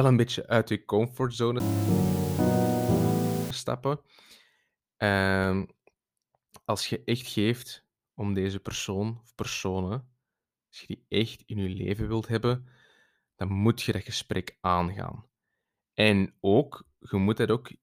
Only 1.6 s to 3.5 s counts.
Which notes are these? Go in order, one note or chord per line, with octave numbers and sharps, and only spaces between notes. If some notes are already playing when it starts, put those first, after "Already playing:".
Already playing: G#2 F3 C#4 E4
F#2 D3 F#3 A#3
A#2 F#3 B3 D#4
A2 E3 G3 B3